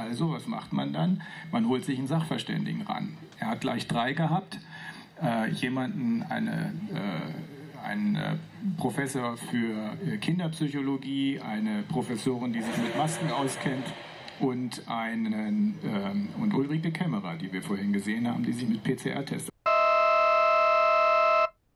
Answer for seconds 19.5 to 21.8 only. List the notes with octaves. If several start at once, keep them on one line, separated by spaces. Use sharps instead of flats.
D#5 E5 C6 E6